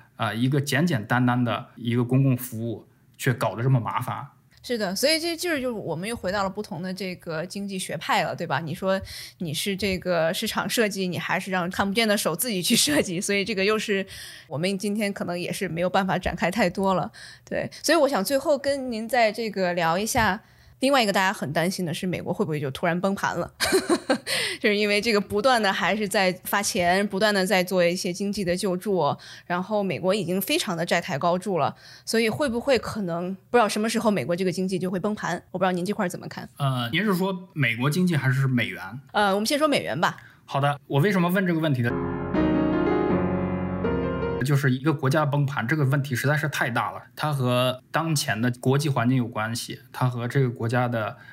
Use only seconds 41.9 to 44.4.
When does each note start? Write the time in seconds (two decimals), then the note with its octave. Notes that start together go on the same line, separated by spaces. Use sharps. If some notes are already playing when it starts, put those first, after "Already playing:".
Already playing: F#1 F2 C#3 F4
42.34 F1 D#2 D#3 F#3 D#4
42.54 C#4
42.73 F4
42.86 G#4
42.90 F#4
43.10 F#1 F#2 F3
43.84 C#2 C3 F3 A#4
44.03 C5
44.22 A#4